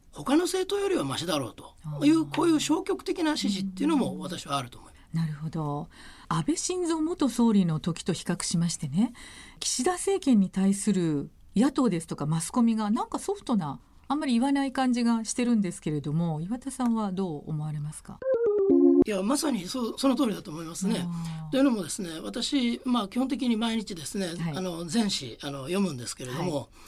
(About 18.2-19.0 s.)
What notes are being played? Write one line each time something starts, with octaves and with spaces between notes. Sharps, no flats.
C5
A#4
G#4
G4
C#4 F4